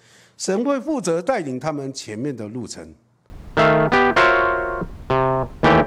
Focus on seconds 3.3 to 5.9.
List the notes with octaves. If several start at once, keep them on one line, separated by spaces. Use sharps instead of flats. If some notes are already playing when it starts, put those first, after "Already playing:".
D#3 A3 E5 F5
B3 G4
F4 F#4 A#4 C5 C#5 E5
C3
D#2 E3 A3 G4 G5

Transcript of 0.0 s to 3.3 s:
神会负责带领他们前面的路程，